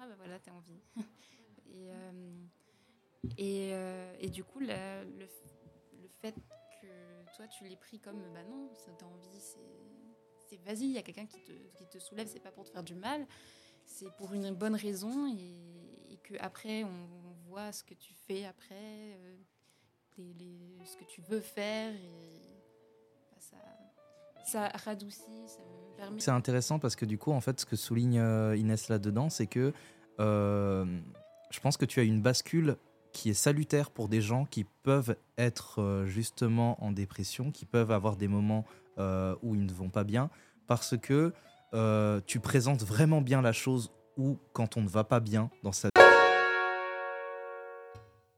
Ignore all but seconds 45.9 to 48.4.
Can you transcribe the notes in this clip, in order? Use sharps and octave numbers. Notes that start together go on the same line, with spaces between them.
F#4 A#4 C#5